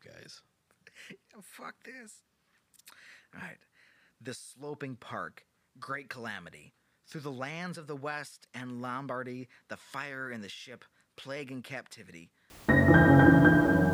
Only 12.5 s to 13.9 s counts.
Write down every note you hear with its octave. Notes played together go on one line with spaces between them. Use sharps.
F#1 A#6
E3
G6
C#3
G6
E3
E3 G6
F#2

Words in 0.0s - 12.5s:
guys. Oh, fuck this. All right. The sloping park, great calamity. Through the lands of the West and Lombardy, the fire and the ship, plague and captivity,